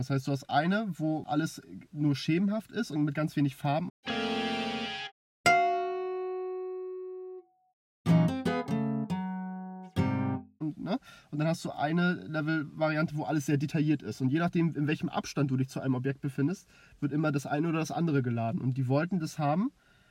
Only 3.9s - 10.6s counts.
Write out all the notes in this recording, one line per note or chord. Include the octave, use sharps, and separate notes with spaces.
F2 A3 A#3 C4 G#4 F5 G5
F#4 F5
A#2 E3 F#3 C4 C#4 D#4
C4
B3 G#4 B4 F5
C#3 A3
F#3
G#2 C3 G3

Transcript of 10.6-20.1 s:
und ne? Und dann hast du eine Level-Variante, wo alles sehr detailliert ist. Und je nachdem, in welchem Abstand du dich zu einem Objekt befindest, wird immer das eine oder das andere geladen. Und die wollten das haben,